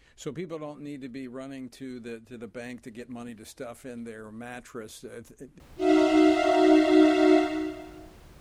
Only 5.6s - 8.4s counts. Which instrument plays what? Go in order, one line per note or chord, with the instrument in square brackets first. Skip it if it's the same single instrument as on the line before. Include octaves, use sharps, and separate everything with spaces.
[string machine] D#4 F#4 E5 F5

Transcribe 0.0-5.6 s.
so people don't need to be running to the to the bank to get money to stuff in their mattress. Uh,